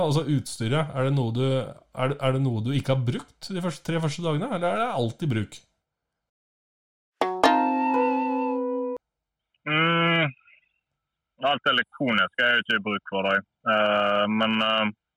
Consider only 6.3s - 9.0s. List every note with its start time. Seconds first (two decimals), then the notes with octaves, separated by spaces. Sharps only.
7.21 F#3
7.44 C4 D#4 F4 A#4 A5
7.94 B4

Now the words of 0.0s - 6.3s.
Altså utstyret. Er det, noe du, er, det, er det noe du ikke har brukt de første, tre første dagene, eller er det alltid bruk?